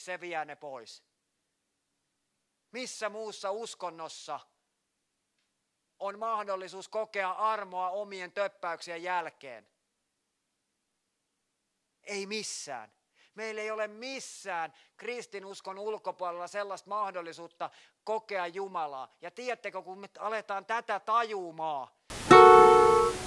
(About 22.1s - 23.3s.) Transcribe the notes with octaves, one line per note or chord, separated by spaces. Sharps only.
F#4 A4 A#4 C#6 E6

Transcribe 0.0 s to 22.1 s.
se vie ne pois. Missä muussa uskonnossa on mahdollisuus kokea armoa omien töppäyksien jälkeen? Ei missään. Meillä ei ole missään kristinuskon ulkopuolella sellaista mahdollisuutta kokea Jumalaa. Ja tiedättekö, kun me aletaan tätä tajumaa,